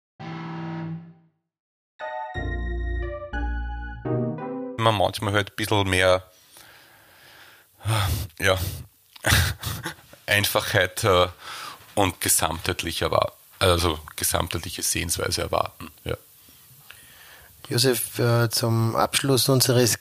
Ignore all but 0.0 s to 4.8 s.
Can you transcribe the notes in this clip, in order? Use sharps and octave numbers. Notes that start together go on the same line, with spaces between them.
E3 G4
D#5 F#5 A5 A#6
A#1 F2 F4 A#6
D5
A#1 G#5 F#6
B2 D#3 A#3 D#4 F#4 G4
C4 G4 B4